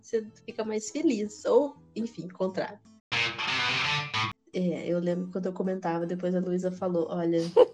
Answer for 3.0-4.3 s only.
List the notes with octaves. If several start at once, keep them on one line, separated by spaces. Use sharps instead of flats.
A#2
C3
B2
C3
D3
A2